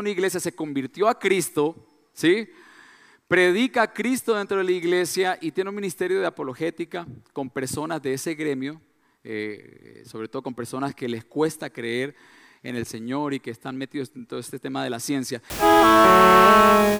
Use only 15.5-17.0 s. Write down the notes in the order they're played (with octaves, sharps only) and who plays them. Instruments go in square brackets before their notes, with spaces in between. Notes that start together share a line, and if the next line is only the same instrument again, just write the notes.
[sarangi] E4 [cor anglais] G#4
[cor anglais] A3
[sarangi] F#3
G#3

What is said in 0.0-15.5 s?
una iglesia, se convirtió a Cristo, ¿sí? Predica a Cristo dentro de la iglesia y tiene un ministerio de apologética con personas de ese gremio, eh, sobre todo con personas que les cuesta creer en el Señor y que están metidos en todo este tema de la ciencia.